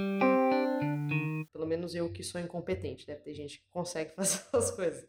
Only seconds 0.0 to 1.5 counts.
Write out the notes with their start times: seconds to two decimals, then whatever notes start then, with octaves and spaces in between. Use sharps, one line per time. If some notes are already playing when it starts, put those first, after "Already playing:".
Already playing: G3
0.21 C4 G4
0.52 D4
0.82 D3
1.11 D#3